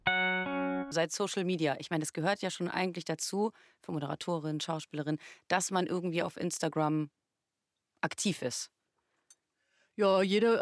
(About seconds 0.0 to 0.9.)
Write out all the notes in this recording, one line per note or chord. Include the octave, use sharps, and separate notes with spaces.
F#3 F#5
C#4